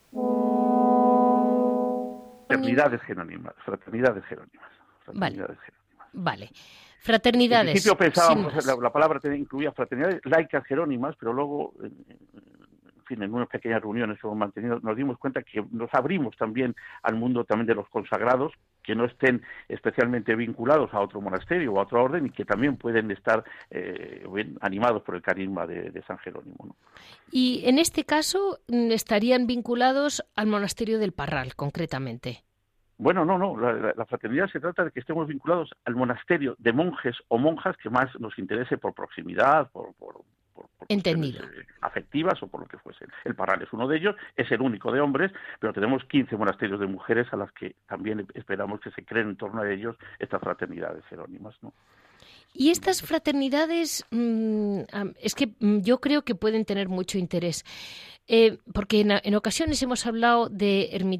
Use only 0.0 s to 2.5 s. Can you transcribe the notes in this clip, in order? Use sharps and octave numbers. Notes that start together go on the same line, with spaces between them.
G#3 A3 B3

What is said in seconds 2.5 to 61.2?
Fraternidades Jerónimas. Fraternidades Jerónimas. Fraternidades Jerónimas. Vale. Fraternidades. En principio pensábamos, la, la, palabra incluía fraternidades laicas jerónimas, pero luego, en fin, en unas pequeñas reuniones que hemos mantenido, nos dimos cuenta que nos abrimos también al mundo también de los consagrados, que no estén especialmente vinculados a otro monasterio o a otra orden y que también pueden estar eh, bien, animados por el carisma de, de San Jerónimo. ¿no? Y en este caso estarían vinculados al monasterio del Parral, concretamente. Bueno, no, no. La, la, fraternidad se trata de que estemos vinculados al monasterio de monjes o monjas que más nos interese por proximidad, por, por, por, por Entendido. afectivas o por lo que fuese. El Parral es uno de ellos, es el único de hombres, pero tenemos 15 monasterios de mujeres a las que también esperamos que se creen en torno a ellos estas fraternidades jerónimas, ¿no? Y estas fraternidades, mmm, es que yo creo que pueden tener mucho interés, eh, porque en, en, ocasiones hemos hablado de